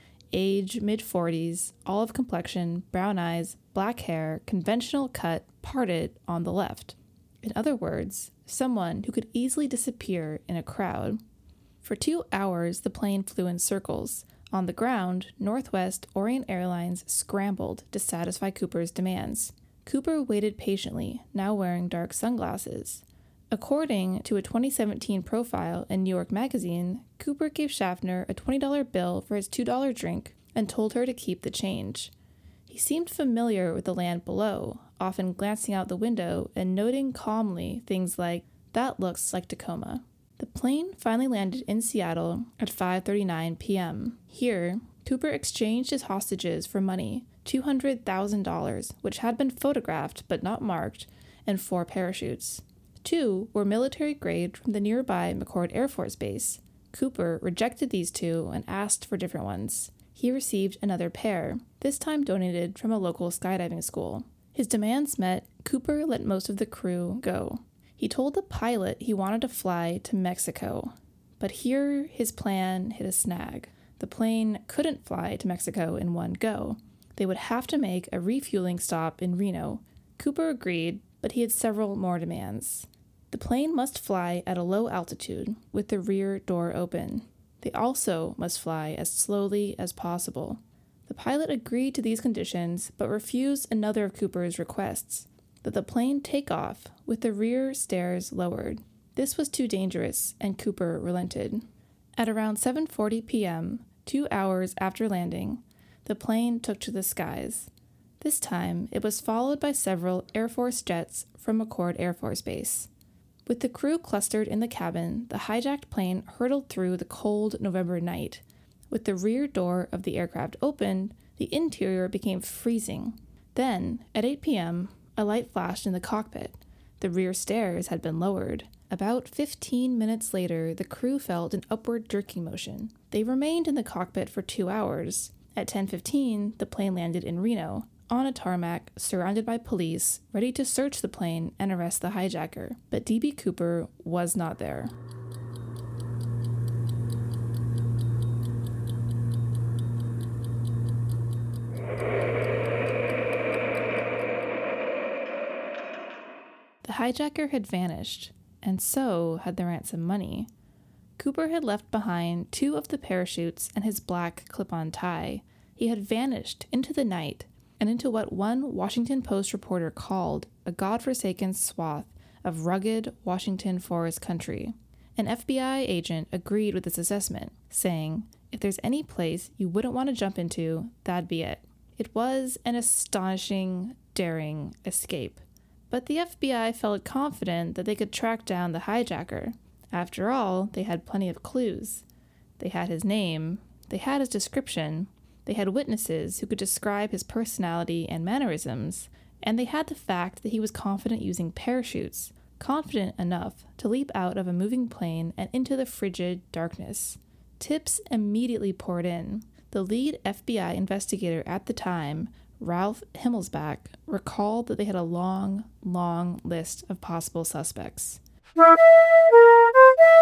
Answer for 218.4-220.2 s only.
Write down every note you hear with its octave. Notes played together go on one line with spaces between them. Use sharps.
E4
E5
A#4
C5
E5